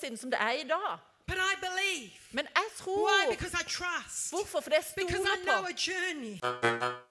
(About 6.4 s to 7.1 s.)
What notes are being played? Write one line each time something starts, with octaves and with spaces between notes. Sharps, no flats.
B2
A#2
B2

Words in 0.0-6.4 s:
siden som det er i dag. But I believe. Men jeg Why? Because I trust. Hvorfor? For det jeg Because I know a journey